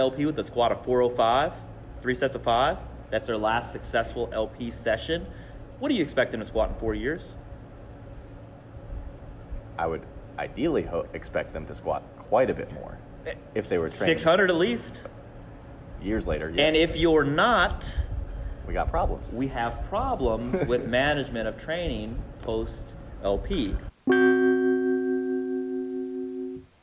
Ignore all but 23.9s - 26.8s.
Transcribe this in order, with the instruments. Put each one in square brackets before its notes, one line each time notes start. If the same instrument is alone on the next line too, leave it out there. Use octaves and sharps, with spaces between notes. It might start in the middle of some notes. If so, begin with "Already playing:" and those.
[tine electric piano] C4 F#4 G6